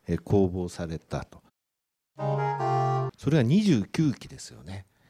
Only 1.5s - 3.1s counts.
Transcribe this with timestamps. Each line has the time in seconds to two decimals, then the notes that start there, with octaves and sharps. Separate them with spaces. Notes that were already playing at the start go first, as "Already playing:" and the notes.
2.18 C#3 G3 G#3 D#4
2.37 G#4 A#4
2.59 C3 A3 F4 G4